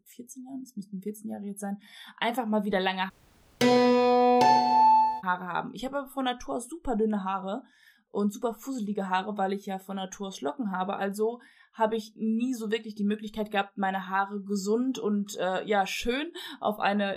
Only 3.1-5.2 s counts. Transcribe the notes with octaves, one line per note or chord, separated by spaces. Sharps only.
B3
A5